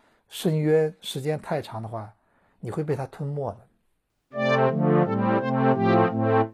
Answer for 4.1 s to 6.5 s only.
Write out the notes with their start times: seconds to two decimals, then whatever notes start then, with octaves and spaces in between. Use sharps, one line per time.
4.33 C3 A3 C4 D5
4.68 D3 F3 A3
5.02 A2 G3 C4 A4
5.38 C3 A3 C4 C5
5.72 A2 F3 A3 C4 G4
6.07 A2 A3 C4